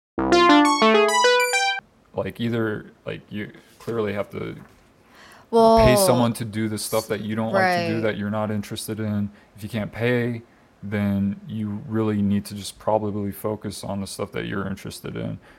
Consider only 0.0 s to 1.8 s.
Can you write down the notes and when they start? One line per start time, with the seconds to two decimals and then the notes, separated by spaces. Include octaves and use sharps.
0.18 C2
0.32 F4
0.49 D4
0.65 C#6
0.82 A3
0.94 G#4
1.08 B5
1.24 B4
1.40 D7
1.53 G5